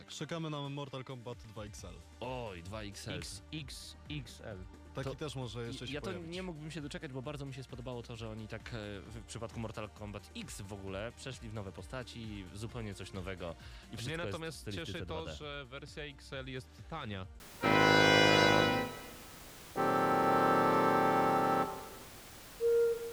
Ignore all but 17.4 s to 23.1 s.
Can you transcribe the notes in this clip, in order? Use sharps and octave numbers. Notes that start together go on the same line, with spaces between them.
G#1 A#2 C4 B4
A#2 D#3 F#3 C4 G4 A4
A#4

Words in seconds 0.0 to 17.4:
Tak. Czekamy na Mortal Kombat 2XL. Oj, 2XL. X, X, XL. Taki To- też może jeszcze się Ja to pojawić. nie mógłbym się doczekać, bo bardzo mi się spodobało to, że oni tak e, w przypadku Mortal Kombat X w ogóle przeszli w nowe postaci, zupełnie coś nowego. I Mnie natomiast cieszy to, 2D. że wersja XL jest tania.